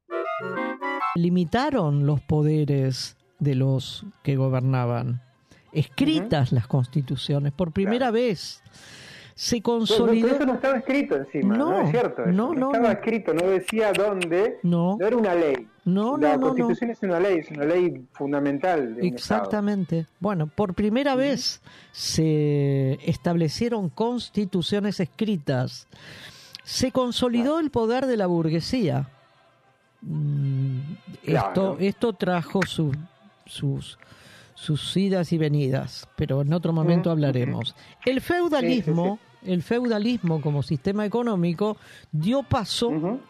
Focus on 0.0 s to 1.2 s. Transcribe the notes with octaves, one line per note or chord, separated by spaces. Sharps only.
F4 G4 A#4 B4 D5 E5
E5 F5 D#6
C3 F#3 F#4 A4 F6
A#3 C4 D#4 F#4 G4 C5
C#4 D#4 F#4 C#5 D5 B5
F#5 G5 A5 C6 C#6 E6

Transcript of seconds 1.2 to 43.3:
limitaron los poderes de los que gobernaban. Escritas las constituciones, por primera Claro. vez. Se No, no, consolidó. pero eso no estaba escrito encima, no, No, es cierto. eso. no, no, estaba no. escrito, no decía dónde. No. era una ley. No, La no, no, no. constitución es una ley, es una ley fundamental. De Exactamente. Bueno, por primera vez se establecieron constituciones escritas. Se consolidó el poder de la burguesía. Mm, Esto, Claro. esto trajo su- sus, sus idas y venidas, pero en otro momento hablaremos. El feudalismo, el feudalismo como sistema económico dio paso